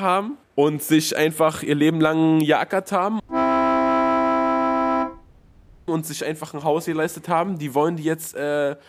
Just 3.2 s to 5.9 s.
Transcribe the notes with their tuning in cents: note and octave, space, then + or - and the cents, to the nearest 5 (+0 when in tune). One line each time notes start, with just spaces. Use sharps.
C4 +10 E4 +5